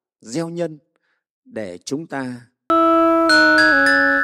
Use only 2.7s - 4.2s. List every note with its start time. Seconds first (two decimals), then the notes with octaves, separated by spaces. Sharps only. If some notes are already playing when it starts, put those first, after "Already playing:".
Already playing: E4 E6
3.29 D#4 F#6
3.58 G#6
3.73 C#4
3.86 A6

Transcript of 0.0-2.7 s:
gieo nhân để chúng ta